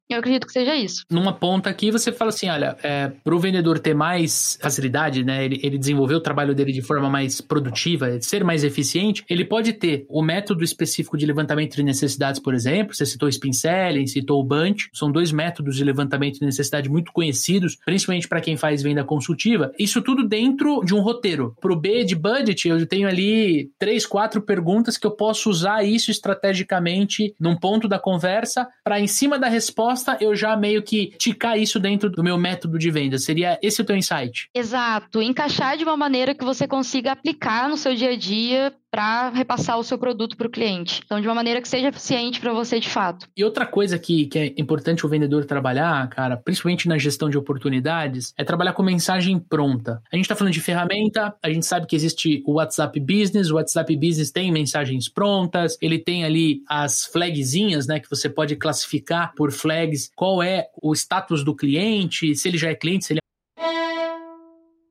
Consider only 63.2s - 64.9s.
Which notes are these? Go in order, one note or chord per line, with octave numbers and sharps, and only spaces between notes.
E4